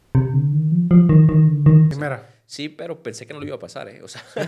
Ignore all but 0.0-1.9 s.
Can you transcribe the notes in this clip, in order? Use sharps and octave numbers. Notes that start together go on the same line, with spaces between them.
C3
D3
D#3
F3
F3
D#3
D#3
D3
D#3